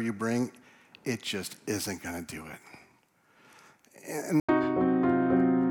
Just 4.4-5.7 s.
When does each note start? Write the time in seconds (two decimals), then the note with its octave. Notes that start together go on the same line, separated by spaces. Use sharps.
4.48 C3 D#4 F#4
4.76 F#3 C4
5.03 C3 F4
5.30 F#3 C4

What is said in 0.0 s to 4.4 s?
you bring, it just isn't going to do it. And